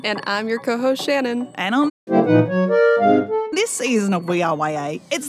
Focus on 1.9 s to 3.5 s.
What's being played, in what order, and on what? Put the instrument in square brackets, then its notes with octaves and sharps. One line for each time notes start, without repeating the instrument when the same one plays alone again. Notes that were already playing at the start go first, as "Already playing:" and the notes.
[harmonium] D3 G3 A#3 E4 G4 C5
A#2 E3 F3 D#4 B4 F#5
F#3 C#5
A#4 D5
G#2 C3 G#3 F5
A4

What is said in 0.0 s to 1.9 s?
And I'm your co host, Shannon. And on